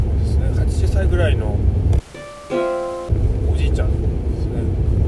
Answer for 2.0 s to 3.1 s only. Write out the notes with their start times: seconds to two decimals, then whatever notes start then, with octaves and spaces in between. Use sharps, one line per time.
2.14 D5
2.50 G#3 C4 F4 E5